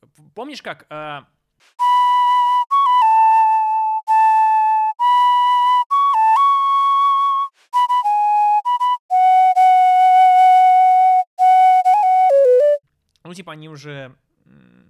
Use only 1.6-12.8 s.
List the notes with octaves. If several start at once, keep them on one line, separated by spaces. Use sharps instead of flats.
B5
C#6
B5
A5
A5
B5
C#6
A5
C#6
B5
B5
G#5
B5
B5
F#5
F#5
F#5
F#5
G#5
F#5
C#5
B4
D5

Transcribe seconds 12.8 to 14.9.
ну, типа, они уже...